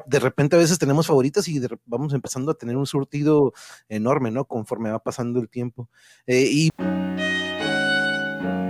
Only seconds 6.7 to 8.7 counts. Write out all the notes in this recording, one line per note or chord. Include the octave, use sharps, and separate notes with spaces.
F#2 F#3 D#4 F#4
D#5
D#3 G#3 C#4 F#5
F#2 F#3 A#3